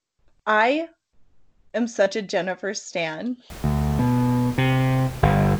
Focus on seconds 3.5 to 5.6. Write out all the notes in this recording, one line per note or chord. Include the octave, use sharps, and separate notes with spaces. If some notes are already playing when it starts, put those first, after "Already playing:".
D2
B2
C3
G1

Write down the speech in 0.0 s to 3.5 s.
I am such a Jennifer stan.